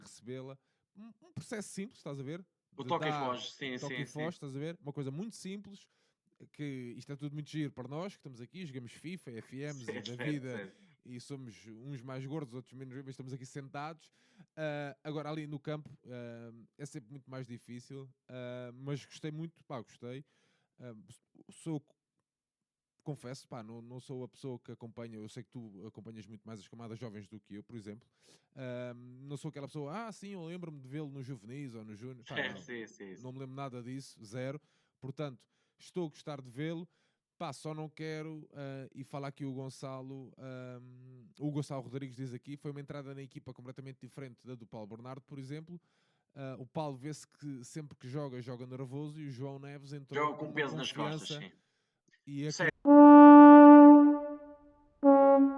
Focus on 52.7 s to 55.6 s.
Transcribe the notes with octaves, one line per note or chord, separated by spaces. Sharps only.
D4
C#4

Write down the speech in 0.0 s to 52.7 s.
a recebê-la. Um, processo simples, estás a ver? O toque e foge, sim, toque sim, e foge, estás a ver? Uma coisa muito simples, que isto é tudo muito giro para nós, que estamos aqui, jogamos FIFA, FMs sim, e da vida, e somos uns mais gordos, outros menos, mas estamos aqui sentados. Uh, agora, ali no campo, uh, é sempre muito mais difícil, uh, mas gostei muito, pá, gostei. sou confesso, pá, não, não sou a pessoa que acompanha, eu sei que tu acompanhas muito mais as camadas jovens do que eu, por exemplo. não sou aquela pessoa, ah, sim, eu lembro-me de vê-lo no juvenis ou no júnior. Não, sim, sim, não me lembro nada disso, zero. Portanto, estou a gostar de vê-lo. Pá, só não quero, uh, e falar aqui o Gonçalo, um, o Gonçalo Rodrigues diz aqui, foi uma entrada na equipa completamente diferente da do Paulo Bernardo, por exemplo. Uh, o Paulo vê-se que sempre que joga, joga nervoso e o João Neves entrou joga com peso nas costas, sim e a certo.